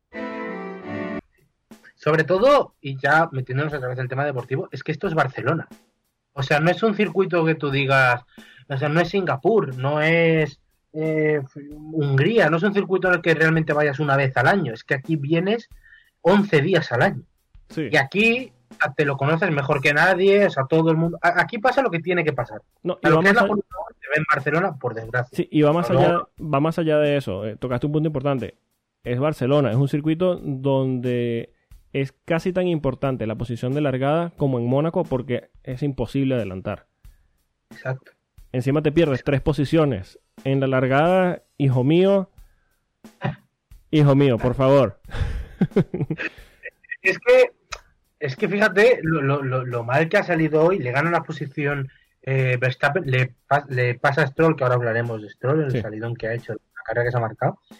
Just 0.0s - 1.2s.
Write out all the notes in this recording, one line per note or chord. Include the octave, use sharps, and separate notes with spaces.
A3 B3 C4 E4 A4 B4
F#3 G4
G#2 F3 F#3 A3 D4 F#4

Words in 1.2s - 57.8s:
Sobre todo, y ya metiéndonos a través del tema deportivo, es que esto es Barcelona. O sea, no es un circuito que tú digas, o sea, no es Singapur, no es eh, Hungría, no es un circuito en el que realmente vayas una vez al año, es que aquí vienes 11 días al año. Sí. Y aquí te lo conoces mejor que nadie, o sea, todo el mundo. Aquí pasa lo que tiene que pasar. No, y A lo que es la a- Fórmula 1 se ve en Barcelona, por desgracia. Sí, y va más No, allá, va más allá de eso. Eh, tocaste un punto importante. Es Barcelona, es un circuito donde es casi tan importante la posición de largada como en Mónaco porque es imposible adelantar. Exacto. Encima te pierdes tres posiciones en la largada, hijo mío. Hijo mío, por favor. Es que, es que fíjate lo, lo- lo- mal que ha salido hoy, le gana una posición eh, Verstappen, le, le pasa a Stroll, que ahora hablaremos de Stroll, el Sí. salidón que ha hecho, la carrera que se ha marcado.